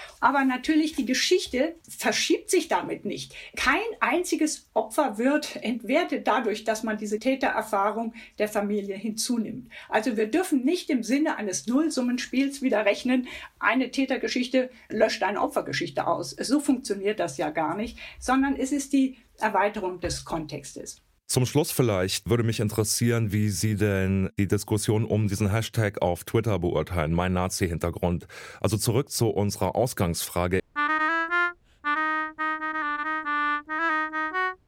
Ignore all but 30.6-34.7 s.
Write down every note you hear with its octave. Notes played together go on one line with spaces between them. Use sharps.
D4
D#4
D#4
E4
F4
D4
D#4
D#4
D#4
D#4
D4
D4
D#4
D4
D#4
E4
D#4
D#4
F#4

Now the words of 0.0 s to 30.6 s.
Aber natürlich, die Geschichte verschiebt sich damit nicht. Kein einziges Opfer wird entwertet dadurch, dass man diese Tätererfahrung der Familie hinzunimmt. Also wir dürfen nicht im Sinne eines Nullsummenspiels wieder rechnen, eine Tätergeschichte löscht eine Opfergeschichte aus. So funktioniert das ja gar nicht, sondern es ist die Erweiterung des Kontextes. Zum Schluss vielleicht würde mich interessieren, wie Sie denn die Diskussion um diesen Hashtag auf Twitter beurteilen, mein Nazi-Hintergrund. Also zurück zu unserer Ausgangsfrage.